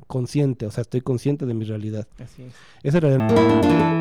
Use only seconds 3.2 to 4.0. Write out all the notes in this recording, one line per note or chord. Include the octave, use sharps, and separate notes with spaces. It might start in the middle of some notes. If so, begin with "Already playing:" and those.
Already playing: A2
A#3
E4
D4
D4 F4
E3
A4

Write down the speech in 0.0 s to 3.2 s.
consciente, o sea, estoy consciente de mi realidad. Así es. Esa realidad